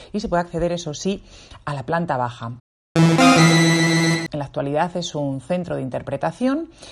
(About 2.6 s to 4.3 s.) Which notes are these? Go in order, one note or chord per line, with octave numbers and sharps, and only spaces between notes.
E3
C4 F5 D#6
E3 B6 C7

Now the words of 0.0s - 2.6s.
y se puede acceder, eso sí, a la planta baja.